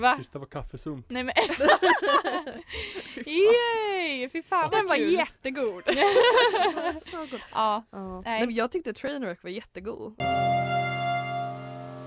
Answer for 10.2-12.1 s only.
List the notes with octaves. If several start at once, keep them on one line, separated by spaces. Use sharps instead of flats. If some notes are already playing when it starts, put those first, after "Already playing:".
Already playing: F2 C3 G3 F5
F5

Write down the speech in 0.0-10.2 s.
Va? Sista var kaffesump. Nej men... Yay! Fy fan Den var kul. jättegod. Så god. Ja, Ja. Nej. Men jag tyckte Trainwreck var jättegod.